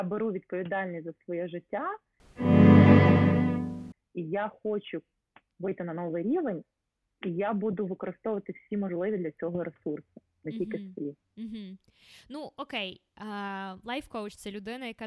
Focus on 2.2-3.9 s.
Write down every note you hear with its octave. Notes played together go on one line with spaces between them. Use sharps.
G2 D3 F3 G#3 B3